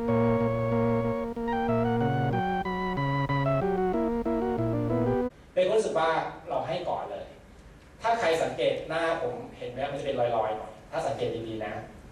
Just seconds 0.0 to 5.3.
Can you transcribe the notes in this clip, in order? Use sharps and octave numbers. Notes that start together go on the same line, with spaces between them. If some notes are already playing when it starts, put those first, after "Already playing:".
Already playing: A#3
A#2 C#5
A#2
A#3
A#3
A#3
A#5
G5
A#2 E5
F#5
C#3 F#5
F#3 G5
F#3 B5
C#3 B5
C#3 B5
E5
F#3 G4
F#4
A#3 E4
A#3 E4
F#4
A#2 E4
D4
B3 E4
G4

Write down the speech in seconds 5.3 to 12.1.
เป็นคนรู้สึกว่าเราให้ก่อนเลยถ้าใครสังเกตหน้าผมเห็นไหมมันจะเป็นรอยๆหน่อยถ้าสังเกตดีๆนะ